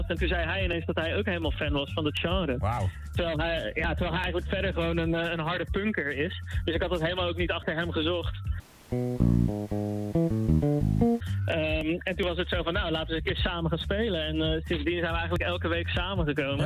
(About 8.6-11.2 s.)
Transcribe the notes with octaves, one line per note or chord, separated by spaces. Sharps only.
B2
A#1
G#2
G#2
E3
A2
D#2
D3
G#1
A#3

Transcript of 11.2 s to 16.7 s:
Ehm, en toen was het zo van, nou, laten we eens een keer samen gaan spelen. En eh, sindsdien zijn we eigenlijk elke week samengekomen.